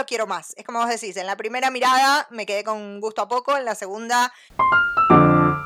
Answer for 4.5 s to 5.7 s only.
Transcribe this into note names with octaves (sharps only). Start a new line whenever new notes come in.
C6
F6
E6
F2 D3 F3 D6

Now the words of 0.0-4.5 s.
lo quiero más. Es como vos decís, en la primera mirada me quedé con gusto a poco, en la segunda